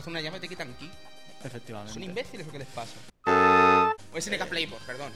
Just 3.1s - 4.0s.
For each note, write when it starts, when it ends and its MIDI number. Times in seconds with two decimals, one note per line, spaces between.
3.27 3.84 42
3.27 3.91 69
3.27 3.92 81
3.27 3.87 87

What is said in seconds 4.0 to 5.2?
O SNK Playmore, perdón.